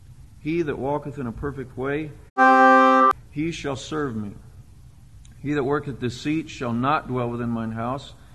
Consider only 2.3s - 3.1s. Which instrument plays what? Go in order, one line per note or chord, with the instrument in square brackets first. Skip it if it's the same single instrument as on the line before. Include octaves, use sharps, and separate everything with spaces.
[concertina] C4 G4